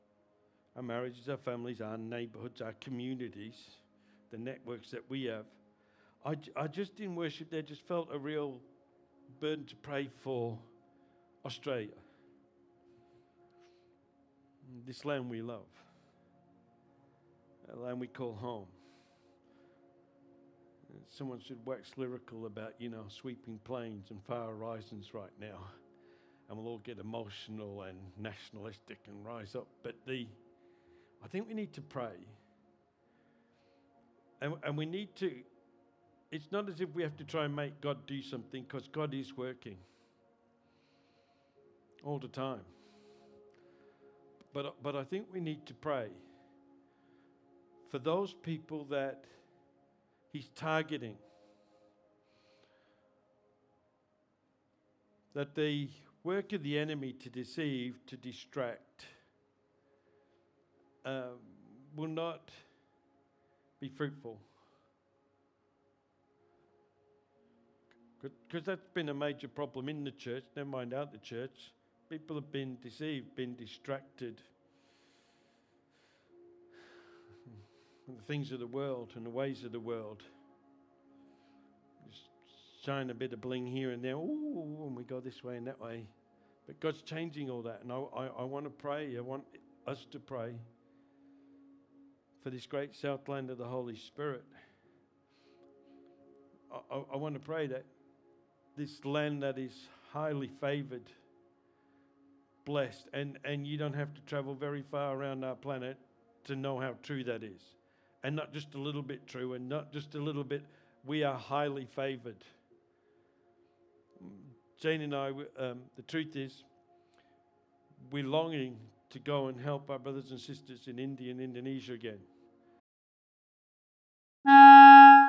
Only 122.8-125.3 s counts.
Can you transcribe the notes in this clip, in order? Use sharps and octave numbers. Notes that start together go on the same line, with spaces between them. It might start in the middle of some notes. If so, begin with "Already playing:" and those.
C#4